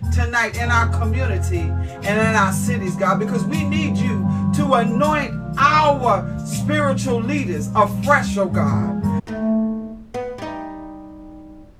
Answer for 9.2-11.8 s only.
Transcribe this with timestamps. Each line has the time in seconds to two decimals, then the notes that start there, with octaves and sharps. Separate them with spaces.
9.27 D#2 A3
10.14 B3
10.38 G3 D#4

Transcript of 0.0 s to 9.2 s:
tonight in our community and in our cities, God, because we need you to anoint our spiritual leaders afresh, oh God.